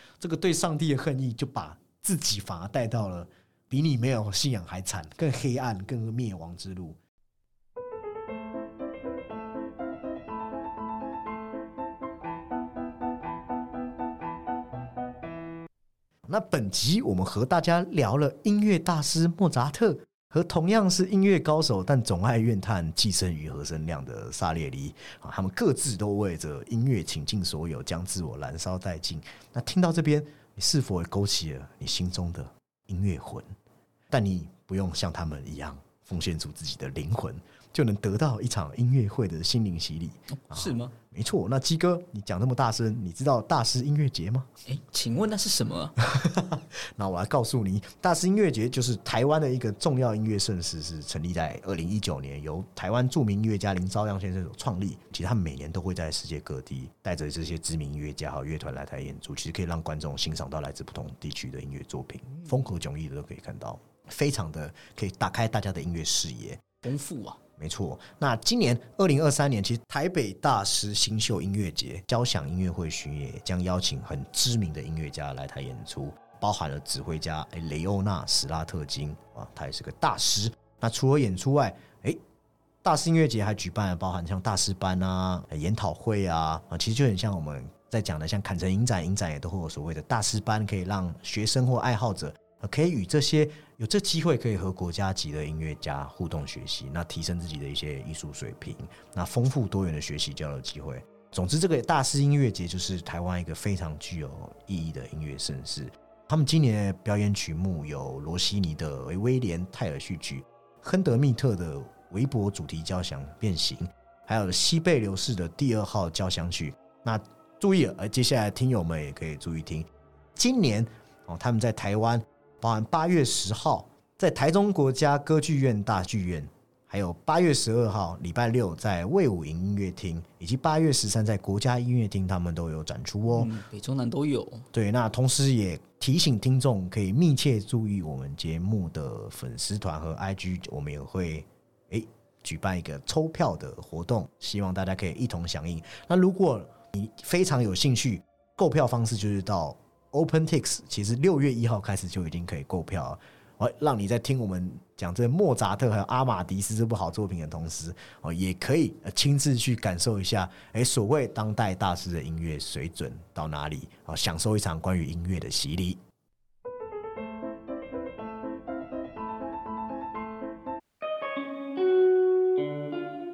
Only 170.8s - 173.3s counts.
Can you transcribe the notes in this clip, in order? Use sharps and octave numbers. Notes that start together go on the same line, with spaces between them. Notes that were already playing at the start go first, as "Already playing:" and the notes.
D#5
C#5
C#4
F#4
D3
F4